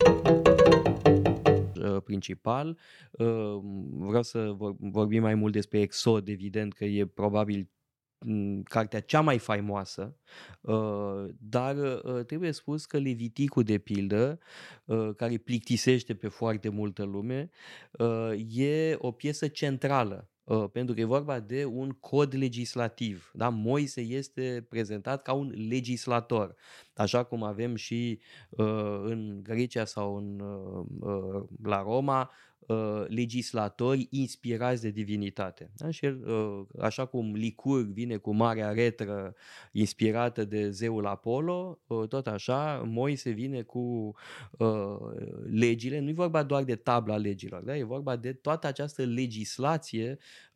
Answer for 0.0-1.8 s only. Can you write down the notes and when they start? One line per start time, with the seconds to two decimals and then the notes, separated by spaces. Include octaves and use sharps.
0.01 B4
0.06 E2 G#4 A#4
0.26 C3 E3
0.46 E2 B4 C#5
0.59 B4 C#5
0.66 C3 E3
0.72 A#4 C5
0.86 A1
1.06 G2 D3
1.26 A1
1.46 G2 D3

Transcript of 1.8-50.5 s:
uh, principal, uh, vreau să vor, vorbim mai mult despre Exod, evident că e probabil cartea cea mai faimoasă, dar trebuie spus că Leviticul, de pildă, care plictisește pe foarte multă lume, e o piesă centrală Uh, pentru că e vorba de un cod legislativ. Da? Moise este prezentat ca un legislator, așa cum avem și uh, în Grecia sau în, uh, uh la Roma Uh, legislatori inspirați de divinitate. Da? Și el, uh, așa cum Licur vine cu marea retră inspirată de zeul Apollo, uh, tot așa Moise vine cu legile. Nu e vorba doar de tabla legilor, da? e vorba de toată această legislație